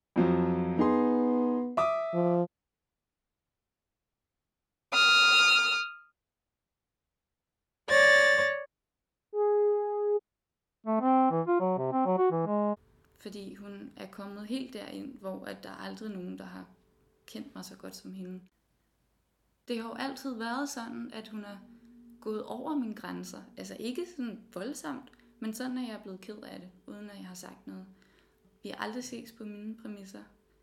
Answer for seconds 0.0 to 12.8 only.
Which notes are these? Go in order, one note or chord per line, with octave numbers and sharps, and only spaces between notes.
F2 F3 F#3
B3 D#4 G#4 C6
E5 D6 D#6
F3
D#6 F6
C#5 D5 A6 A#6
G#4
A3
C4
E3
F4
F#3
C3
C4
F#3
F#4
E3
G#3